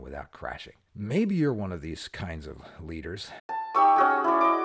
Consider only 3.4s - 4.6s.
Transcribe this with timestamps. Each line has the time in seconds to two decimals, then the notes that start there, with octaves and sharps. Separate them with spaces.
3.49 A5
3.75 D#4 G4 C#6 E6
3.96 C#4 F#4 G#4
4.24 E4 D5
4.41 D#5 D6